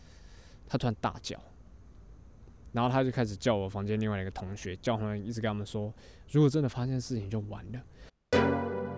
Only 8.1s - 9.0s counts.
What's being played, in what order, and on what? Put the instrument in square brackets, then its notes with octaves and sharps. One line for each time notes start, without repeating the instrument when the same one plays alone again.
[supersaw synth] F#2 C#3 G3 A#3 B4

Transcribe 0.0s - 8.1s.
他突然大叫，然后他就开始叫我房间另外一个同学，叫他们一直跟他们说，如果真的发生事情就完了。